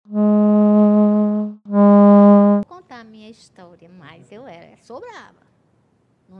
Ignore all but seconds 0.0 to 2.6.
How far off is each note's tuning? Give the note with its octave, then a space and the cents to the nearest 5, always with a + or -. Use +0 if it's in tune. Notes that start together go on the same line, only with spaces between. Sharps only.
G#3 +15
G#3 -35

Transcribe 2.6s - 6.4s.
contar a minha história, mas eu era, sou brava. No